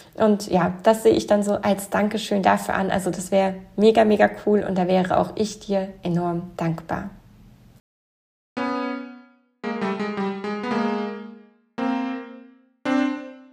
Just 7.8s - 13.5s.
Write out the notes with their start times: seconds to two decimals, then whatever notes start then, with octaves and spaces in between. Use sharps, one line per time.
8.57 B3 C#4
9.64 G#3 A#3
9.81 G3 A3
9.99 G#3
10.17 G3
10.44 G#3
10.63 B3
10.71 G#3 A#3
11.78 A#3 C4
12.85 C4 D4